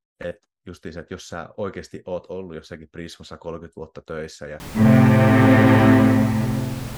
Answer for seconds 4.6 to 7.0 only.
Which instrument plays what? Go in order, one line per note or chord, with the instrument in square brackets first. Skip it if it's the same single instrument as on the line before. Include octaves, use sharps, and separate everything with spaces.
[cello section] A2 C3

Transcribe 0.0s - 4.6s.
että justiin se, että jos sä oikeasti oot ollut jossakin Prismassa 30 vuotta töissä ja